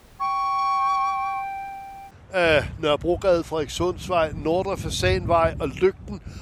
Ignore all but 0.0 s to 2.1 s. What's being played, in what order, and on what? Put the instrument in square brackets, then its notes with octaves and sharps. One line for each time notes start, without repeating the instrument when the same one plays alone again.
[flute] G5 [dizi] C#6